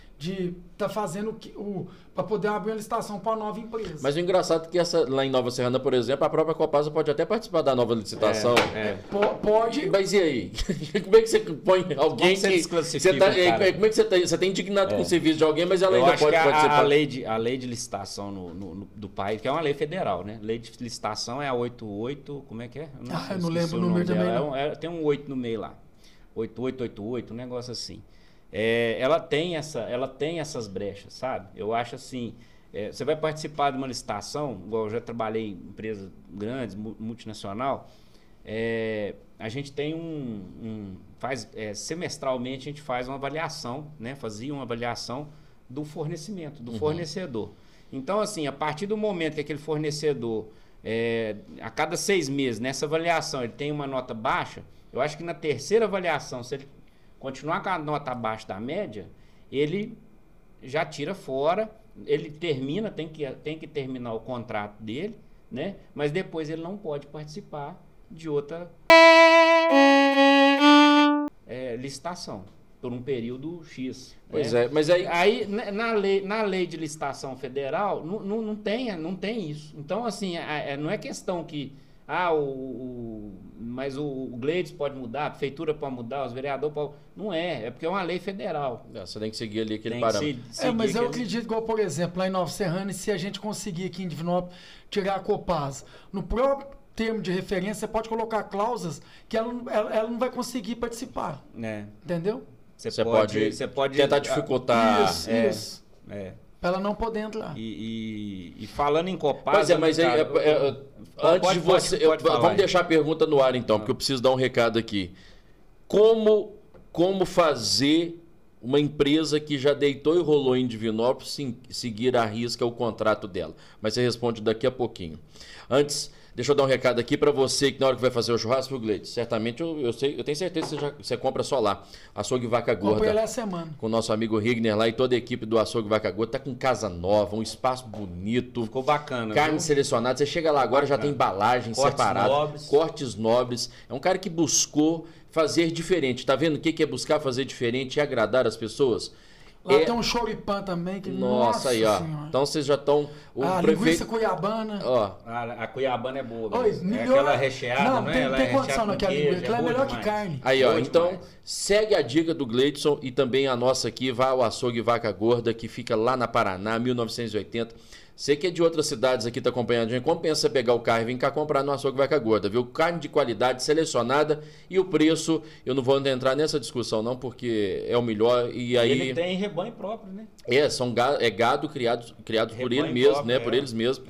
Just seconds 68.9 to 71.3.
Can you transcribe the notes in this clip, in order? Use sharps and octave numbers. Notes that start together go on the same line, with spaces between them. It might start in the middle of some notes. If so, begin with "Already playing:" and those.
Already playing: E4
C#4
C#4
D4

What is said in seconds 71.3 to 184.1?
eh, licitação por um período X. Pois né? é, mas aí. Aí, né, na lei, na lei de licitação federal, não, não, não, tem, não tem isso. Então, assim, a- é- não é questão que. Ah, o, o- mas o, o Gleides pode mudar, a prefeitura pode mudar, os vereadores podem. Não é, é porque é uma lei federal. Ah, Você tem que seguir ali aquele Tem parâmetro. se- É, mas eu aquele- acredito, igual, por exemplo, lá em Nova Serrana, se a gente conseguir aqui em Divinópolis tirar a Copasa, no próprio termo de referência, você pode colocar cláusulas que ela, não- ela, ela não vai conseguir participar. né? Entendeu? Você Você pode, pode, você pode tentar dificultar. isso, é. isso. É. Pra ela não poder entrar. E, e- e falando em Copasa, Pois é, mas aí, cara, é, é, eu- antes pode- de você. pode- eu- pode falar vamos aí. deixar a pergunta no ar então, porque eu preciso dar um recado aqui. Como, como fazer uma empresa que já deitou e rolou em Divinópolis sim- seguir à risca o contrato dela? Mas você responde daqui a pouquinho. Antes, deixa eu dar um recado aqui para você que na hora que vai fazer o churrasco, viu, Gleide? Certamente eu, eu, sei, eu tenho certeza que você, já, você compra só lá. Açougue Vaca Comprei Gorda ela essa semana. com o nosso amigo Rigner lá e toda a equipe do Açougue Vaca Gorda. Tá com casa nova, um espaço bonito. Ficou bacana. Carne viu? selecionada, você chega lá agora, já tem embalagem Cortes separada, nobres. cortes nobres. É um cara que buscou fazer diferente. Tá vendo o que que é buscar fazer diferente e agradar as pessoas? Lá É- tem um choripan também. Que, Nossa, aí, ó. Senhora. Então vocês já estão. O a prefeito. linguiça cuiabana. Ó, A, a Cuiabana é boa. Oi, é melhor- aquela recheada, Não, não, é? tem- Ela tem é condição naquela linguiça, aquela é melhor que demais. carne. Aí, ó, Boa então demais. segue a dica do Gleidson e também a nossa aqui, vá ao açougue Vaca Gorda, que fica lá na Paraná, 1980. Você que é de outras cidades aqui, tá acompanhando a gente, compensa pegar o carro e vir cá comprar no açougue Vaca Gorda, viu? Carne de qualidade, selecionada e o preço, eu não vou entrar nessa discussão não, porque é o melhor e aí... Ele tem rebanho próprio, né? É, são gado, é gado criado, criado por ele mesmo, próprio, né? é. Por eles mesmos.